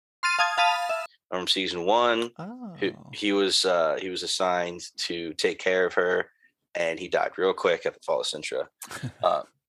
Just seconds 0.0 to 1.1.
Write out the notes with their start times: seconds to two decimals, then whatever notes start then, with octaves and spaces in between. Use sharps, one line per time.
0.23 C6 F6 A6 D#7
0.39 F5 A5 D#6 G#6
0.58 F5 A5 B5 D#6 F6 D#7
0.89 E5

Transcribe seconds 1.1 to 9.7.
from season one. Oh. He, he was uh, he was assigned to take care of her, and he died real quick at the fall of Cintra. uh,